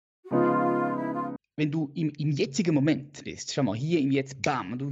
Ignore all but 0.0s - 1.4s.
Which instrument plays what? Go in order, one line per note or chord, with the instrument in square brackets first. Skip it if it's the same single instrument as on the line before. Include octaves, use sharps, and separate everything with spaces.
[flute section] F#4
[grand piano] C#3 F3 G#3 B3 D#4 [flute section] F4
[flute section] E4
F4